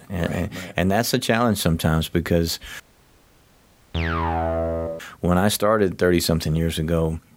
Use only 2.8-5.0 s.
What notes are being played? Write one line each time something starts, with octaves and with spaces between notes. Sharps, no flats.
E2